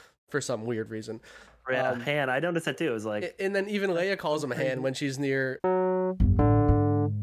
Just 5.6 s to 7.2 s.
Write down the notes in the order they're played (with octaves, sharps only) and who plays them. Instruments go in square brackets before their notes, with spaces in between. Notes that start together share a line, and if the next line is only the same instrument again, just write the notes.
[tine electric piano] F#3
[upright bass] G1 F2
[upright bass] A1 [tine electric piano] D3
[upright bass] G#2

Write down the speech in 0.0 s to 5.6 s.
for some weird reason. Yeah, Um, Han. I noticed that too. It was like, And then even Leia calls him Han when she's near.